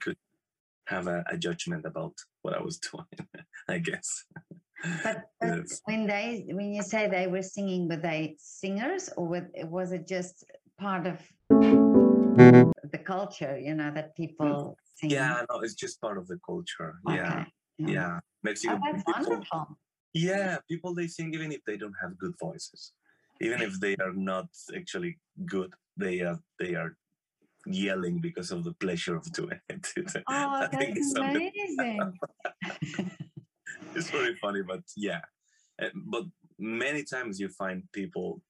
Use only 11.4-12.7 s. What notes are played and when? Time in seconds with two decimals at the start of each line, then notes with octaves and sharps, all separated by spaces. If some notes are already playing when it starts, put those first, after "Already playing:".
11.50 A3 C#4
11.71 A3 C#4
11.94 G3 B3
12.38 B2 E3 G3
12.52 B2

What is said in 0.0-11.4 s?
could have a, a judgment about what i was doing i guess but, but yes. when they when you say they were singing, were they singers or was it just part of